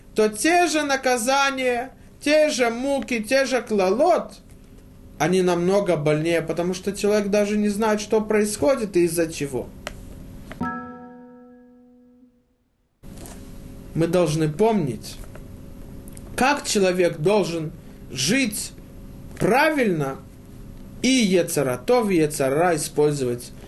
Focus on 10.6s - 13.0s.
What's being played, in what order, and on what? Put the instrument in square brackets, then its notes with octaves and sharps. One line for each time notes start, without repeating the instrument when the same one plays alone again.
[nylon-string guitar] B3 [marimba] A#5 E6 G#6